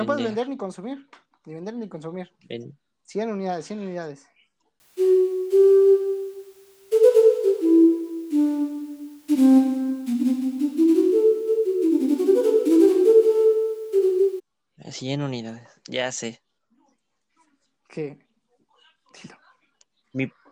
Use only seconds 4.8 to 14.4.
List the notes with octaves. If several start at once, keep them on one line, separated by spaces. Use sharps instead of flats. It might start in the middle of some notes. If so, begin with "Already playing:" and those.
F#4
G4
A4
B4
A4
G4
E4
D4
D4
C4
B3
D4
C4
C4
D4
E4
E4
F#4
A4
A4
F#4
E4
D4
C4
D4
F#4
G4
B4
A4
D4
E4
G4
F#4
A4
A4
G4
F#4
G4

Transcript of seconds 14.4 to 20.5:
100 unidades. Ya sé. ¿Qué? Dilo. Mi,